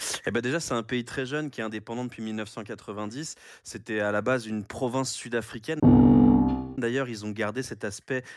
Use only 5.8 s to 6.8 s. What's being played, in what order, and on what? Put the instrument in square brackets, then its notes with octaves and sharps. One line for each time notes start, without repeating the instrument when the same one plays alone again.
[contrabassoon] G1 [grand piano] C2 C3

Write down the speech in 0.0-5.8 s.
Eh ben déjà, c'est un pays très jeune qui est indépendant depuis 1990. C'était à la base une province sud-africaine.